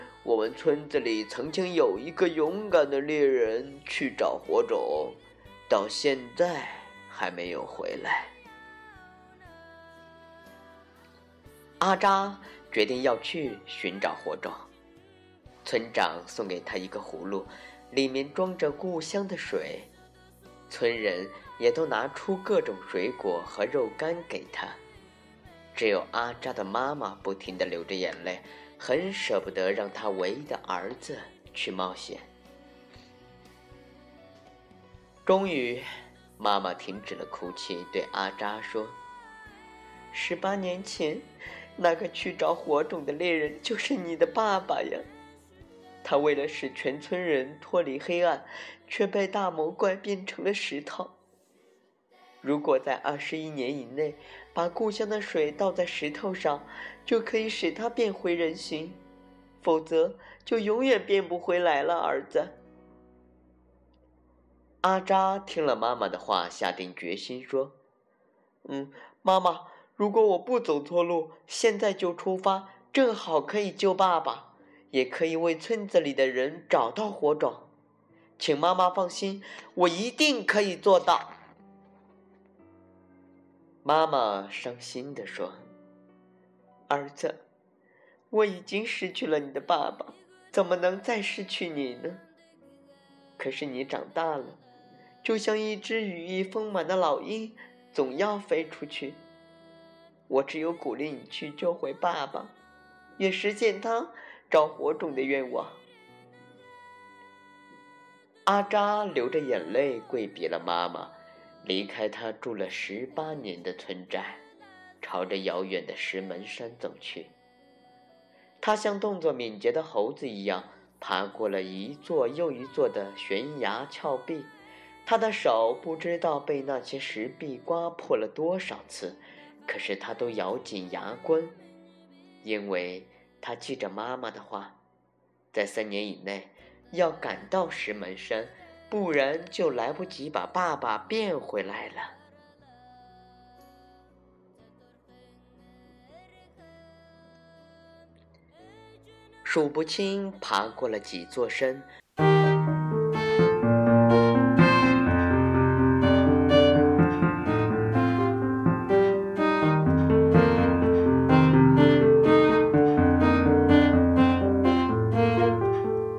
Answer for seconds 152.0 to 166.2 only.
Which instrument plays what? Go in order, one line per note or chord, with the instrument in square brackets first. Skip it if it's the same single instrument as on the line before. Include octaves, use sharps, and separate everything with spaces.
[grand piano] D#3 [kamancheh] G4
[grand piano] D#4
D#4
A3
[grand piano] A3 [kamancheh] A4
[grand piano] F3
A#2
A#2
[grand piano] F4 [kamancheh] A#4
[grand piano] C4
[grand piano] F3 [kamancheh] C5
[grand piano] C4
F2
C3
C3
C3
[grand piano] F2 [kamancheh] D5
[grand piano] D3
[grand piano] D3 [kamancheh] D5
[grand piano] D3
F3
F3
[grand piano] A2 [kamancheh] D#4
[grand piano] A2
[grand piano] C4 [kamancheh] F4
[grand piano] G4
C4
F3
[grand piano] G3 [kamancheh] G4
[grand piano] G3
[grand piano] G3 [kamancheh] D#4
[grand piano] D#3
F2
A3
[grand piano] F3 [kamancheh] A#3
[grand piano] F2
A3
C3
[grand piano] D#3 [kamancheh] C4
[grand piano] C3
[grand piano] A3 [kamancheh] D4
[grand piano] A3
[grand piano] A3 [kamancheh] D#4
[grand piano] A3
D3
F2
[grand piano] A#3 [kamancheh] D#4
[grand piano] D3
[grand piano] F2 [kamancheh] D4
[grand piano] F2
[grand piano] F2 [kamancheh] C4
[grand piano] G3
[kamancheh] C4 [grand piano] F4
[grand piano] A2
[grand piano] A3 [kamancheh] A#3
[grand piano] F4
G4
A3